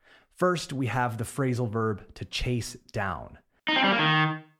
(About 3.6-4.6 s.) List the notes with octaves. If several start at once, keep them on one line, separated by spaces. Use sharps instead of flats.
D#4
C4
G3
A#3
D#3